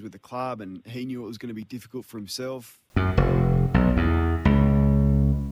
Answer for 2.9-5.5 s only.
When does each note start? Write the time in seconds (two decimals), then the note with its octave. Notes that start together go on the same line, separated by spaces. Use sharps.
2.96 F#2
3.17 F1
3.74 B1
3.97 E2
4.45 C#2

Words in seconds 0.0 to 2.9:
with the club, and he knew it was going to be difficult for himself.